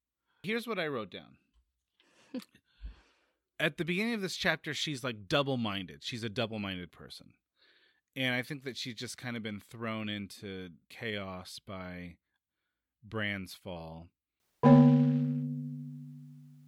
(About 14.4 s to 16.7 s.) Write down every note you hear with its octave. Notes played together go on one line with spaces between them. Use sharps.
D3 A#3 B3 C#5